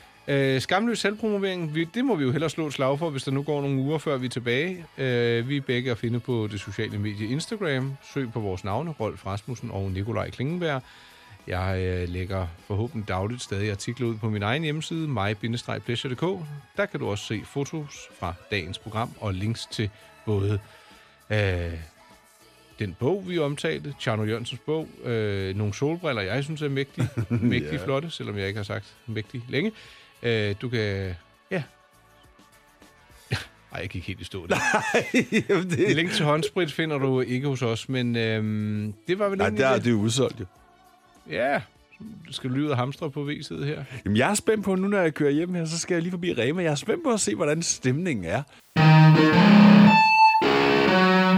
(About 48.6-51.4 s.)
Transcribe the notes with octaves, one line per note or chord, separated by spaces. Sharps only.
D#3
D#4 A#4
F3 G#3
A5
F4 G#4
F#3